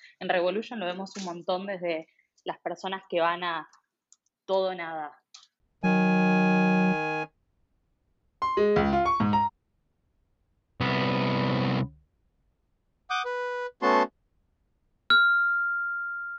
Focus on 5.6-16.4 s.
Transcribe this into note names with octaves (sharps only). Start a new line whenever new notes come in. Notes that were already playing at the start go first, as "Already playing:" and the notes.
D#3 F#3 G#5
C6
G#3
C#2
F4
C#6
G#2
A#5
C2 B3
F#5 D6 D#6 G6
B4
A3 B3 C#4 F#4 A5 C6
F6